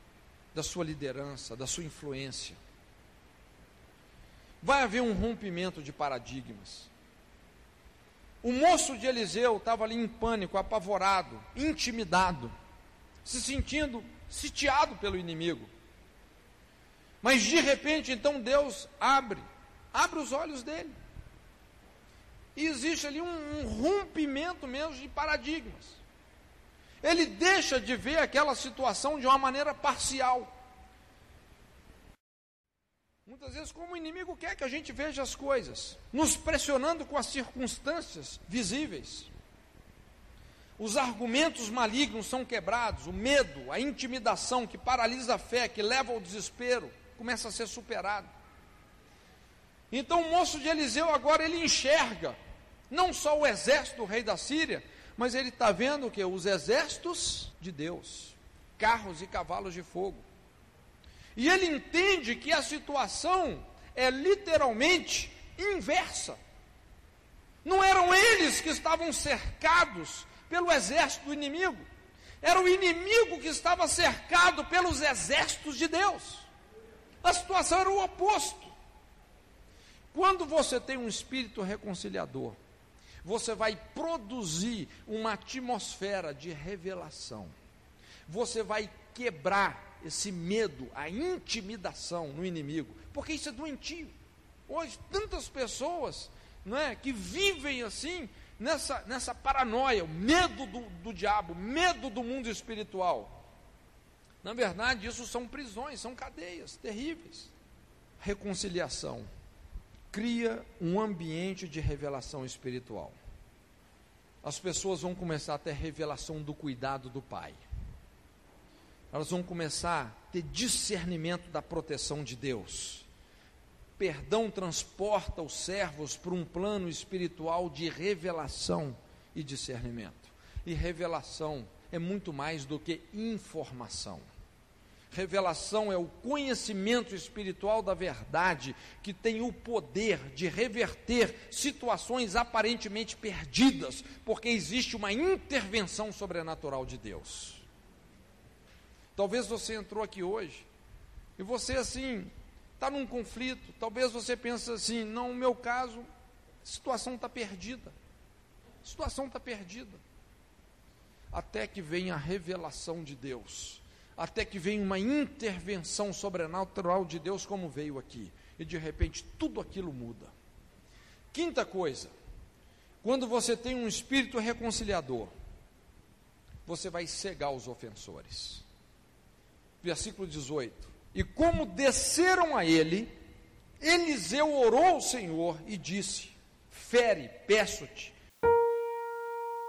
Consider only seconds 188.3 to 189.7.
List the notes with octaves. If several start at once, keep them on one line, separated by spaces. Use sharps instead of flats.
A#4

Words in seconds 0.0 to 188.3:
da sua liderança, da sua influência vai haver um rompimento de paradigmas. O moço de Eliseu estava ali em pânico, apavorado, intimidado, se sentindo sitiado pelo inimigo. Mas de repente, então Deus abre, abre os olhos dele. E existe ali um, um rompimento mesmo de paradigmas. Ele deixa de ver aquela situação de uma maneira parcial. Muitas vezes, como o inimigo quer que a gente veja as coisas, nos pressionando com as circunstâncias visíveis. Os argumentos malignos são quebrados, o medo, a intimidação que paralisa a fé, que leva ao desespero, começa a ser superado. Então o moço de Eliseu agora ele enxerga não só o exército do rei da Síria, mas ele está vendo que? Os exércitos de Deus, carros e cavalos de fogo. E ele entende que a situação é literalmente inversa. Não eram eles que estavam cercados pelo exército do inimigo, era o inimigo que estava cercado pelos exércitos de Deus. A situação era o oposto. Quando você tem um espírito reconciliador, você vai produzir uma atmosfera de revelação. Você vai quebrar esse medo, a intimidação no inimigo, porque isso é doentio. Hoje, tantas pessoas não é, que vivem assim, nessa, nessa paranoia, o medo do, do diabo, medo do mundo espiritual. Na verdade, isso são prisões, são cadeias terríveis. Reconciliação cria um ambiente de revelação espiritual. As pessoas vão começar a ter revelação do cuidado do Pai elas vão começar a ter discernimento da proteção de Deus. Perdão transporta os servos para um plano espiritual de revelação e discernimento. E revelação é muito mais do que informação. Revelação é o conhecimento espiritual da verdade que tem o poder de reverter situações aparentemente perdidas, porque existe uma intervenção sobrenatural de Deus. Talvez você entrou aqui hoje e você assim está num conflito. Talvez você pense assim: não, no meu caso, a situação está perdida. A situação está perdida. Até que venha a revelação de Deus, até que venha uma intervenção sobrenatural de Deus, como veio aqui, e de repente tudo aquilo muda. Quinta coisa, quando você tem um espírito reconciliador, você vai cegar os ofensores versículo 18. E como desceram a ele, Eliseu orou ao Senhor e disse: Fere, peço-te,